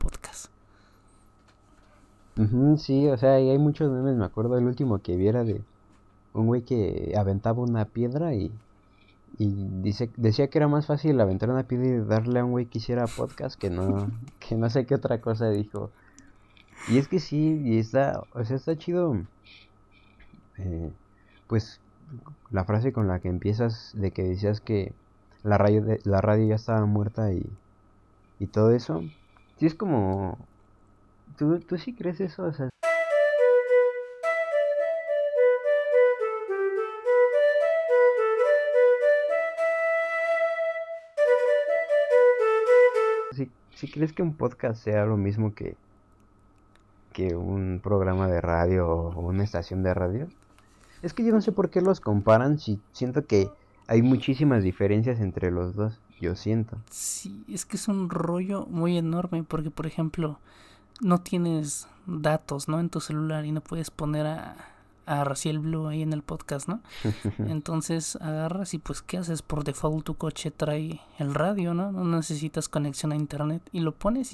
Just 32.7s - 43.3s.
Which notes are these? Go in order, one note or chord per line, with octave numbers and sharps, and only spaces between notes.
E5
D5
B4
B4
E5
D5
E5
D5
B4
D5
B4
A4
G4
A4
B4
D5
E5
B4
A4
B4
D5
B4
D5
E5
E5
D5
B4
B4
D5
E5
D5
B4
A4
B4
A4